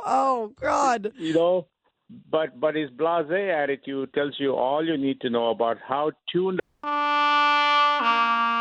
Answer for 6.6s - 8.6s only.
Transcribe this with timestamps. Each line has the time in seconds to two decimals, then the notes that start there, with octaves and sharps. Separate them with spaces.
6.86 D4
8.01 A#3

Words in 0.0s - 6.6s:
Oh God. you know, but but his blasé attitude tells you all you need to know about how tuned